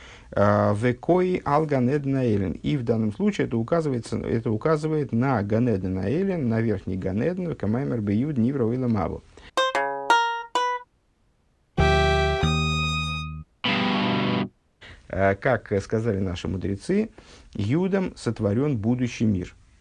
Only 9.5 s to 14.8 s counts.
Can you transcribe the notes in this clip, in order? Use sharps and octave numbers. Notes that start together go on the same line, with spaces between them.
C5
C#3
A#4
B4
D2 A#2 F3 G4 E5
D#2 D#6
G2 B2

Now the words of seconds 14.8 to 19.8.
Как сказали наши мудрецы, Юдом сотворен будущий мир.